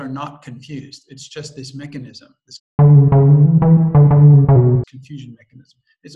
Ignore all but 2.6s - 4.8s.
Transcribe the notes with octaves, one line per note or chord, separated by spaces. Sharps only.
D3
C#3
C#3
D3
E3
E3
D3
D3
C#3
C#3
B2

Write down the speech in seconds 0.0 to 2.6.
are not confused. It's just this mechanism this